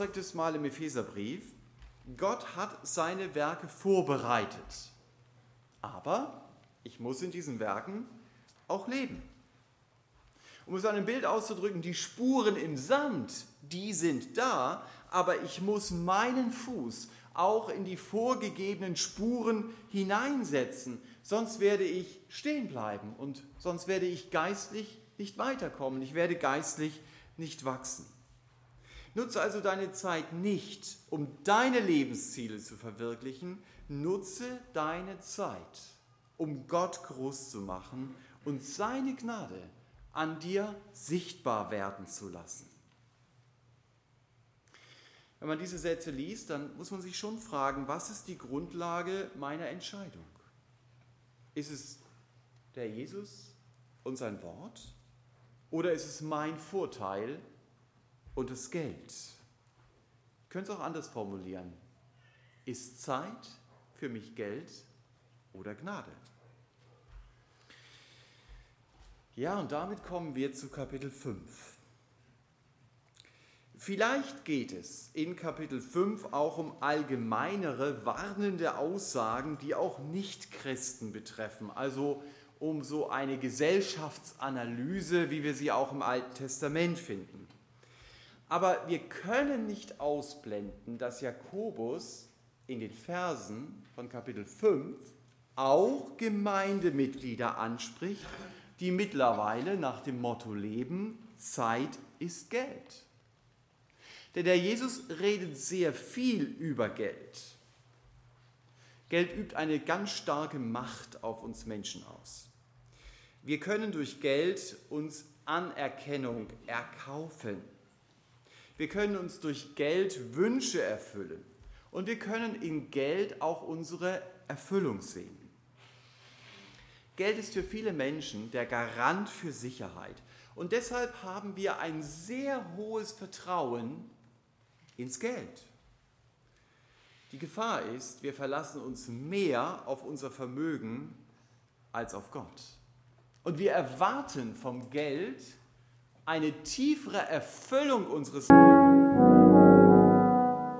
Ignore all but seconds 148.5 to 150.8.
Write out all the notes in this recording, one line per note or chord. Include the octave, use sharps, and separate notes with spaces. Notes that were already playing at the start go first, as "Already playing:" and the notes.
Already playing: F#2 C#3 E3 C#4
G#1 G#2 D#3 F#3 B3
C#4
B3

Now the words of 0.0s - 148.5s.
sagt es mal im Epheserbrief, Gott hat seine Werke vorbereitet. Aber ich muss in diesen Werken auch leben. Um es an einem Bild auszudrücken, die Spuren im Sand, die sind da, aber ich muss meinen Fuß auch in die vorgegebenen Spuren hineinsetzen, sonst werde ich stehen bleiben und sonst werde ich geistlich nicht weiterkommen, ich werde geistlich nicht wachsen. Nutze also deine Zeit nicht, um deine Lebensziele zu verwirklichen. Nutze deine Zeit, um Gott groß zu machen und seine Gnade an dir sichtbar werden zu lassen. Wenn man diese Sätze liest, dann muss man sich schon fragen, was ist die Grundlage meiner Entscheidung? Ist es der Jesus und sein Wort? Oder ist es mein Vorteil und das Geld. Ich könnte es auch anders formulieren. Ist Zeit für mich Geld oder Gnade? Ja, und damit kommen wir zu Kapitel 5. Vielleicht geht es in Kapitel 5 auch um allgemeinere, warnende Aussagen, die auch Nichtchristen betreffen, also um so eine Gesellschaftsanalyse, wie wir sie auch im Alten Testament finden. Aber wir können nicht ausblenden, dass Jakobus in den Versen von Kapitel 5 auch Gemeindemitglieder anspricht, die mittlerweile nach dem Motto leben, Zeit ist Geld. Denn der Jesus redet sehr viel über Geld. Geld übt eine ganz starke Macht auf uns Menschen aus. Wir können durch Geld uns Anerkennung erkaufen. Wir können uns durch Geld Wünsche erfüllen und wir können in Geld auch unsere Erfüllung sehen. Geld ist für viele Menschen der Garant für Sicherheit und deshalb haben wir ein sehr hohes Vertrauen ins Geld. Die Gefahr ist, wir verlassen uns mehr auf unser Vermögen als auf Gott. Und wir erwarten vom Geld eine tiefere Erfüllung unseres